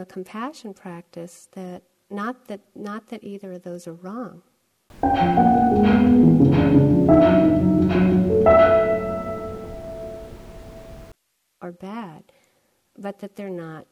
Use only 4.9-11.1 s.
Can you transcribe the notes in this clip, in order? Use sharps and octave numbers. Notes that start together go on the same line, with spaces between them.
C#4 G5
F3
A#3 F#5
A#3
G#3
B3
B3
E3
C#3
D4
C#3
F3
D#4 E5
F#3
D#4
F#3
F#3
F#3
F#3
A3
E5